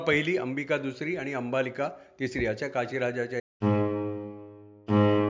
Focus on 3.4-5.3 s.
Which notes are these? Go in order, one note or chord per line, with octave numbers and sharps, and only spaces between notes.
G#2
G#2